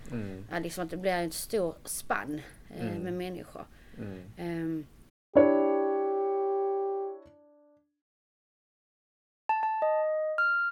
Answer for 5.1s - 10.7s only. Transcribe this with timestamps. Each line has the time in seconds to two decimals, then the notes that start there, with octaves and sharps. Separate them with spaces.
5.35 D4 E4 G4 C#5
9.49 A5
9.63 A5
9.82 D#5
10.38 F6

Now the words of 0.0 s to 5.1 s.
Mm. Ja, liksom att det blir en stor spann Mm. med människor. Mm. Ehm,